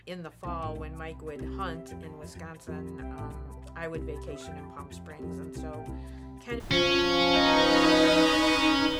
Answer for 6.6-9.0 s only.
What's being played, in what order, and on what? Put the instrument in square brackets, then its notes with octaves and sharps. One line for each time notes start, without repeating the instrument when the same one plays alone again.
[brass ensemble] F3 [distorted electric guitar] C#4
[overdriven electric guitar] D#4 [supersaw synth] B4 D#5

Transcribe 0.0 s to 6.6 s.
in the fall, when Mike would hunt in Wisconsin, um, I would vacation in Palm Springs. And so, kind